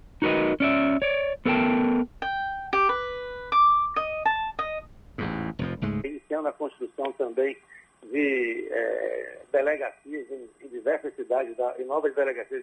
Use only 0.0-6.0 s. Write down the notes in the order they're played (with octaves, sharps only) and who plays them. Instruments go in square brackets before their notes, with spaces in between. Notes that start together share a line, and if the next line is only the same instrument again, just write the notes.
[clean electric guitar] D#4 F#4 A#4 B4 D#5
C#4 D5 E5
C#5 D5
B3 A4 A#4 C5 G5 A5
[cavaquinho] G5
G4
B4
D6
D#5
A5
D#5
[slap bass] A1 E2 G#2
F1 F2 F3
C#2 G#2 G#3 A3